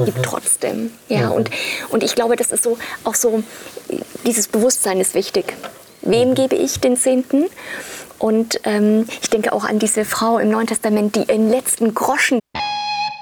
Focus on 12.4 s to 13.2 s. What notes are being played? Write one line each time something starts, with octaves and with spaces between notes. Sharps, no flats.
D2 G#5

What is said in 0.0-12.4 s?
gibt trotzdem. Ja, mhm. und, und ich glaube, das ist so auch so, dieses Bewusstsein ist wichtig. Wem mhm. gebe ich den Zehnten? Und ähm, ich denke auch an diese Frau im Neuen Testament, die den letzten Groschen